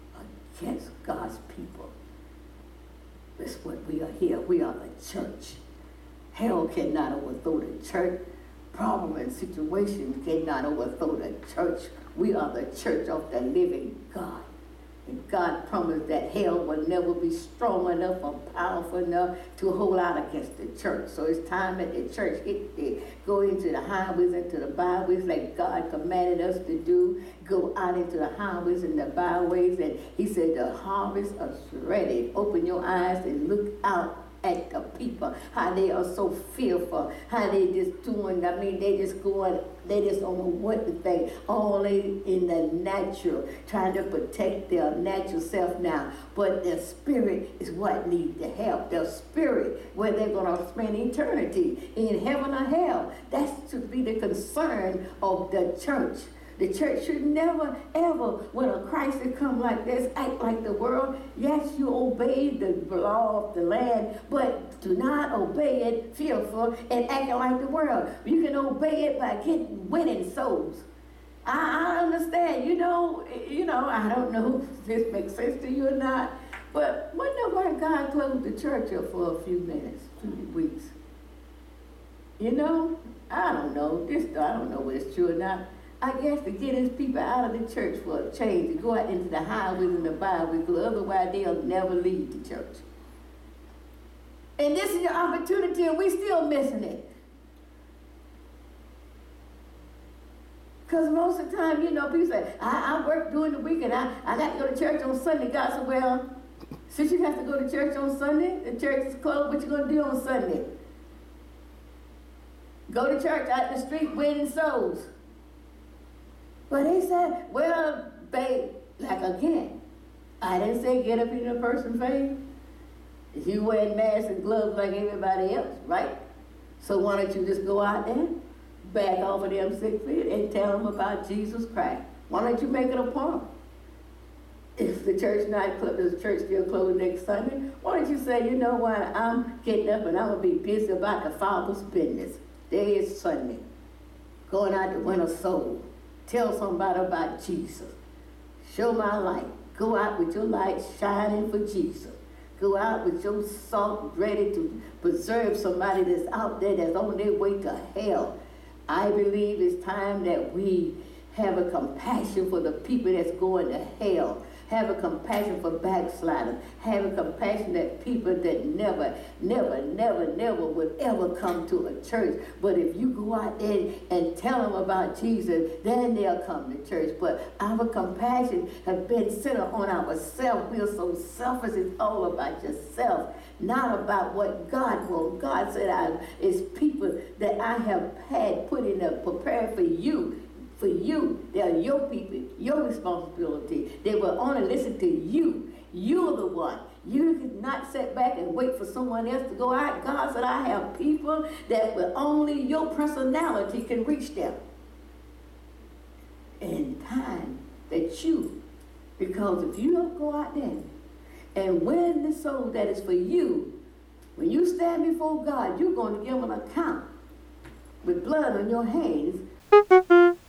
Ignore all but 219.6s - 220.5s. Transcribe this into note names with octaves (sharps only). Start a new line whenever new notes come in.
G#4
F#4
F4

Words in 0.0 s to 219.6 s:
against God's people. That's what we are here. We are the church. Hell cannot overthrow the church. Problem and situation cannot overthrow the church. We are the church of the living God. And God promised that hell will never be strong enough or powerful enough to hold out against the church. So it's time that the church get there, go into the highways, and into the byways like God commanded us to do. Go out into the highways and the byways. And he said the harvest is ready. Open your eyes and look out the people, how they are so fearful, how they just doing, I mean, they just going, they just don't know what to think, only in the natural, trying to protect their natural self now. But their spirit is what needs to help. Their spirit, where they're going to spend eternity, in heaven or hell. That should be the concern of the church. The church should never, ever, when a crisis come like this, act like the world. Yes, you obey the law of the land, but do not obey it fearful and acting like the world. You can obey it by getting winning souls. I, I understand, you know, you know, I don't know if this makes sense to you or not, but wonder why God closed the church up for a few minutes, few weeks. You know, I don't know. This I don't know whether it's true or not. I guess to get his people out of the church for a change, to go out into the highways and the byways, because otherwise they'll never leave the church. And this is your opportunity, and we still missing it. Because most of the time, you know, people say, I, I work during the week and I, I got to go to church on Sunday. God said, well, since you have to go to church on Sunday, the church is closed, what you going to do on Sunday? Go to church out the street winning souls. But they said, well, babe, like again, I didn't say get up in a person's face. You wear masks and gloves like everybody else, right? So why don't you just go out there, back off of them six feet and tell them about Jesus Christ? Why don't you make it a point? If the church night club, does the church still closed next Sunday? Why don't you say, you know what, I'm getting up and I'm gonna be busy about the Father's business. There is Sunday. Going out to win a soul. Tell somebody about Jesus. Show my light. Go out with your light shining for Jesus. Go out with your salt ready to preserve somebody that's out there that's on their way to hell. I believe it's time that we have a compassion for the people that's going to hell have a compassion for backsliders. Have a compassion that people that never, never, never, never would ever come to a church. But if you go out there and tell them about Jesus, then they'll come to church. But our compassion has been centered on ourselves. We're so selfish. It's all about yourself, not about what God wants. God said, I, it's people that I have had put in there prepared for you for you. They are your people, your responsibility. They will only listen to you. You're the one. You cannot sit back and wait for someone else to go out. God said, I have people that will only your personality can reach them. In time that you, because if you don't go out there and win the soul that is for you, when you stand before God, you're going to give an account with blood on your hands